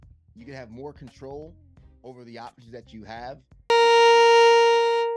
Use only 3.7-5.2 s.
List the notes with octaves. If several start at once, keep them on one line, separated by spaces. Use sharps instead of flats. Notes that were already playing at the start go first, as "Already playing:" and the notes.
Already playing: A#4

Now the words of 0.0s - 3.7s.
You can have more control over the options that you have,